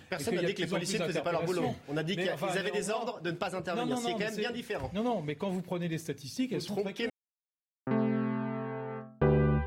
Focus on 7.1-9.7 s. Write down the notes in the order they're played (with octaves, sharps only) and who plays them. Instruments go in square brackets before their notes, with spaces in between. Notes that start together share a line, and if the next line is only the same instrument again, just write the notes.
[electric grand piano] C3 A3
[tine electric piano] D2 [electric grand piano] G4 B4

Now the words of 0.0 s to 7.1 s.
Personne n'a dit que les policiers ne faisaient pas leur boulot. On a dit qu'ils avaient des ordres de ne pas intervenir. C'est quand même bien différent. Non, non, mais quand vous prenez les statistiques, elles sont très claires.